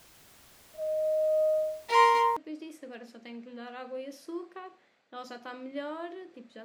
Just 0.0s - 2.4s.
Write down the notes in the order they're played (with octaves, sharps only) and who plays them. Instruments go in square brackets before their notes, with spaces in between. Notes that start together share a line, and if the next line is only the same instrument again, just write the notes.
[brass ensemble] D#5
[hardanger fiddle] A#4 C6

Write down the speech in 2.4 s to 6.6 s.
depois disse: Agora só tenho que lhe dar água e açúcar ela já está melhor, tipo, já